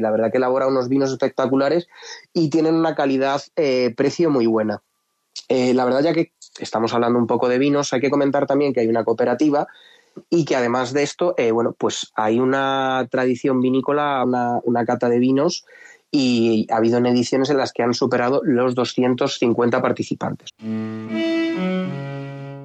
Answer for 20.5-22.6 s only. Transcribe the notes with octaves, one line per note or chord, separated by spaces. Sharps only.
A2
E4
F#3
C#3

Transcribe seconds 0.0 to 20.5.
la verdad que elabora unos vinos espectaculares y tienen una calidad-precio muy buena. la verdad, ya que estamos hablando un poco de vinos, hay que comentar también que hay una cooperativa y que además de esto, eh, bueno, pues hay una tradición vinícola, una, cata de vinos y ha habido ediciones en las que han superado los 250 participantes.